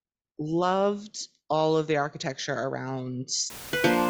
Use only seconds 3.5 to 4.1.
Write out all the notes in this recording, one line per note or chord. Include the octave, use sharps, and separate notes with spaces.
B4
F3 A#3 D4 C5